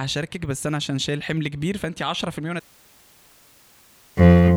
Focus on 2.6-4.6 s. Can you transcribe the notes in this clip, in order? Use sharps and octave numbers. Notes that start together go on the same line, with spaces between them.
F2